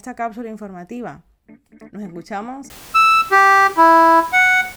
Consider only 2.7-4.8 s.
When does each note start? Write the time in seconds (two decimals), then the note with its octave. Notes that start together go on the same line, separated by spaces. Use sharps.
2.95 E6
3.31 G4
3.77 E4
4.33 F#5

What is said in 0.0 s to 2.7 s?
esta cápsula informativa. Nos escuchamos